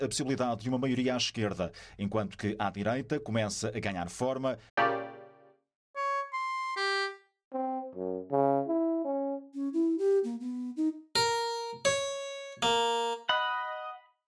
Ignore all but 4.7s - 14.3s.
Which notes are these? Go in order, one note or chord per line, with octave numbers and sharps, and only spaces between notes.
A#2 C#3 G4 D5
C#5
C6
G4
C4
F#2
C#3
E4
C#4
C#4
E4
G4
A#3
B3
D#4
A#4
C#5
A#3
D#5 F#5 B5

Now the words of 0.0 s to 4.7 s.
a possibilidade de uma maioria à esquerda, enquanto que à direita começa a ganhar forma